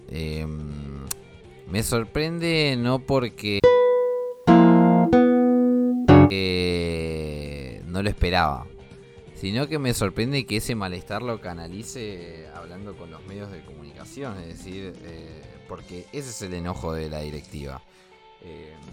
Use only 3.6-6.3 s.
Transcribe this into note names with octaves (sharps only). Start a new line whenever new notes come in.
B4
F3 G#3 A#3 E4
B3
F#2 C#3 D4 F#4 C#5